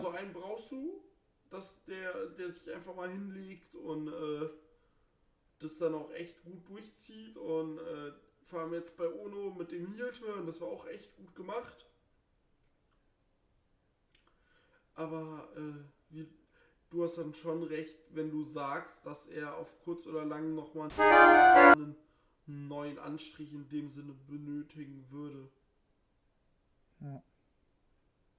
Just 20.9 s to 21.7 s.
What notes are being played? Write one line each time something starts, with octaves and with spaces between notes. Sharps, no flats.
D#4 G#4
F4 D5 G5
F#5
D4 F4 B4 C#5 F5 B5